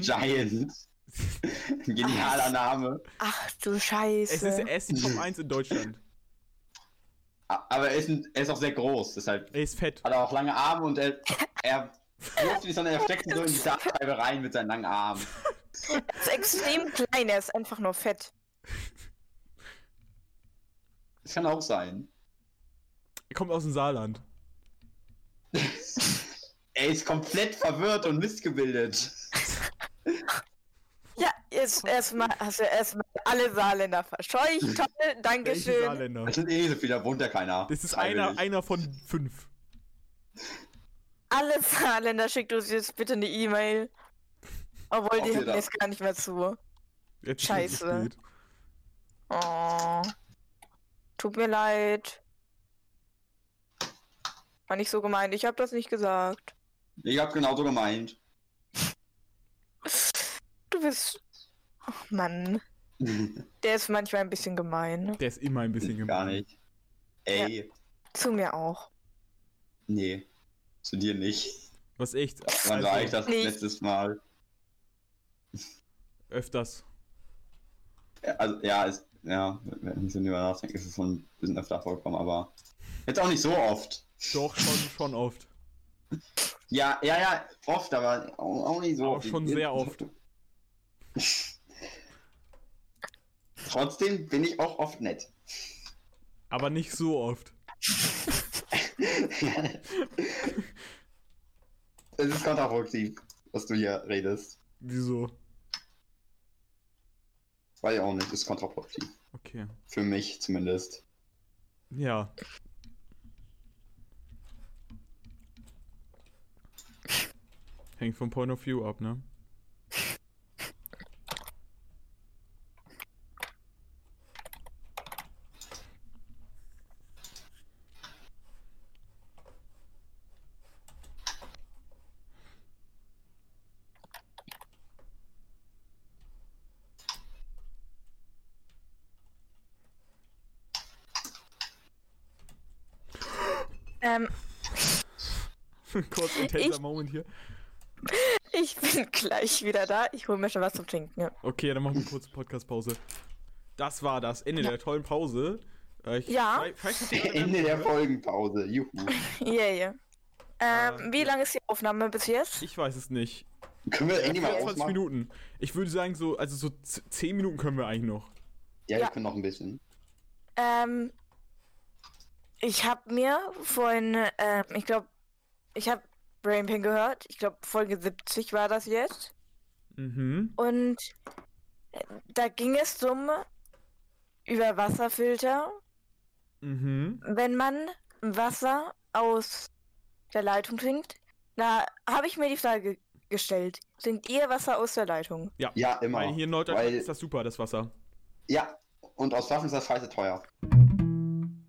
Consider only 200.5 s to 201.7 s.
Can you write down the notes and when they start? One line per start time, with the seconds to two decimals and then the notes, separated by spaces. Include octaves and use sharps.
200.63 D#3
200.72 B2
200.81 F#3
200.90 G3
200.99 E3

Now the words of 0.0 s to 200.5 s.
Anderson. Giant. Ein genialer Name. Ach du Scheiße. Es ist, die Top 1 in Deutschland. A- Aber er ist, ein, er ist auch sehr groß. Deshalb Er ist fett. hat er auch lange Arme und er, er wirft sondern er steckt sie so in die Dartscheibe rein mit seinen langen Armen. Er ist extrem klein, er ist einfach nur fett. Das kann auch sein. Er kommt aus dem Saarland. Er ist komplett verwirrt und missgebildet. Jetzt erstmal hast du erstmal alle Saarländer verscheucht. Toll, Welche Dankeschön. Saarländer? Das sind eh so viele, da wohnt ja keiner. Das ist einer, Freiwillig. einer von fünf. Alle Saarländer schickt uns jetzt bitte eine E-Mail. Obwohl, Ob die hören jetzt gar nicht mehr zu. Jetzt ist es Scheiße. spät. Oh. Tut mir leid. War nicht so gemeint. Ich habe das nicht gesagt. Ich hab genauso gemeint. Du bist. Ach Mann. Der ist manchmal ein bisschen gemein. Der ist immer ein bisschen Gar gemein. nicht. Ey, Zu mir auch. nee. Zu dir nicht. Was echt. Wann war ich Also, das Nicht. letztes Mal? öfters. Ja, Also, ja, ist, ja, wenn ich so drüber nachdenke, ist es schon ein bisschen öfter vorgekommen, aber jetzt auch nicht so oft. Doch, schon, schon oft. Ja, ja, ja, oft, aber auch, auch nicht so Auch oft. schon sehr oft. Trotzdem bin ich auch oft nett. Aber nicht so oft. Es ist kontraproduktiv, was du hier redest. Wieso? Weiß ich auch nicht, ist kontraproduktiv. Okay. Für mich zumindest. Ja. Hängt vom Point of View ab, ne? Ähm, Kurz intenser Ich- Moment hier. ich bin gleich wieder da. Ich hole mir schon was zum Trinken. Ja. Okay, dann machen wir eine kurze Podcast-Pause. Das war das Ende Ja. der tollen Pause. Äh, ich- Ja. vielleicht- vielleicht Ende der gehört. Folgenpause. Juhu. Yeah, yeah. Ähm, Äh, wie ja. lange ist die Aufnahme bis jetzt? Ich weiß es nicht. Können wir Andy mal 24 ausmachen? Minuten. Ich würde sagen, so, also so z- 10 Minuten können wir eigentlich noch. Ja, wir Ja. können noch ein bisschen. Ähm, ich habe mir vorhin, ähm, ich glaube, ich habe Brainpin gehört. Ich glaube, Folge 70 war das jetzt. Mhm. Und äh, da ging es um über Wasserfilter. Mhm. Wenn man Wasser aus der Leitung trinkt, da habe ich mir die Frage gestellt. Trinkt ihr Wasser aus der Leitung? Ja, immer. Weil hier in Norddeutschland Weil- ist das super, das Wasser. Ja, und aus Waffen ist das scheiße teuer.